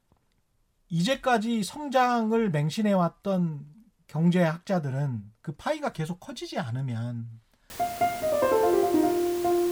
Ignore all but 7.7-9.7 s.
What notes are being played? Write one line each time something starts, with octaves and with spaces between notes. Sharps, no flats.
F5
F5
D#5
D5
C5
A4
F4
G4
F4
D#4
F4
F4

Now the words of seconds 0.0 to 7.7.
이제까지 성장을 맹신해 왔던 경제학자들은 그 파이가 계속 커지지 않으면